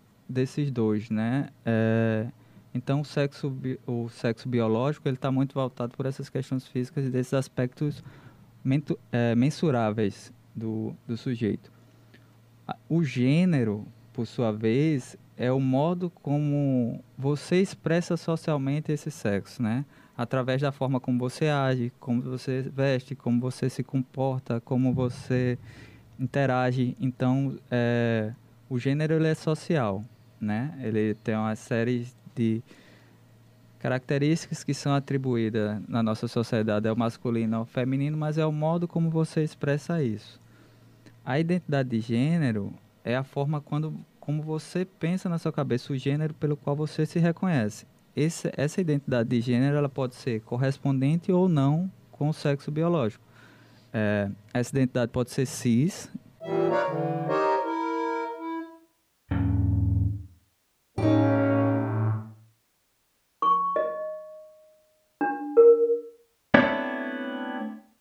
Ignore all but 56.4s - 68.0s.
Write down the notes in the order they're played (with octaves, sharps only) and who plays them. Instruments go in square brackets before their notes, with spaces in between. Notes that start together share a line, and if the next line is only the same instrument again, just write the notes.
[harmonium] A#2 E3 G3 E5
D#4 B4 C#5 D5 F5 A#5
D3 E3
D#4 G4 A#4 C5 C#5 D#5
E4 A#4
E4
[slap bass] E2 G#2 C#4 D4
[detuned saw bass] A2 [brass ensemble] A#3 C#4 [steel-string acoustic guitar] D#4 G4
[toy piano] C#6
D#5
D4
A#4
[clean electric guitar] A3 B3 C4 D4 E4 C#5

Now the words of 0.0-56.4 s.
desses dois, né? É, então o sexo, o sexo biológico ele está muito voltado por essas questões físicas e desses aspectos mento, é, mensuráveis do, do sujeito. O gênero, por sua vez, é o modo como você expressa socialmente esse sexo, né? Através da forma como você age, como você veste, como você se comporta, como você interage. Então, é, o gênero ele é social, né? Ele tem uma série de características que são atribuídas na nossa sociedade ao masculino, ao feminino, mas é o modo como você expressa isso. A identidade de gênero é a forma quando, como você pensa na sua cabeça, o gênero pelo qual você se reconhece. Esse, essa identidade de gênero ela pode ser correspondente ou não com o sexo biológico. É, essa identidade pode ser cis,